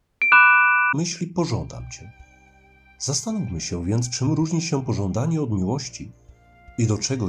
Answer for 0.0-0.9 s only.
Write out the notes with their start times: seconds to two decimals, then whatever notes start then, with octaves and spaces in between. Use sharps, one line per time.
0.22 D7
0.32 B5 D6 F#6 E7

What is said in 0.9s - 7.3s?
myśli pożądam cię. Zastanówmy się więc, czym różni się pożądanie od miłości i do czego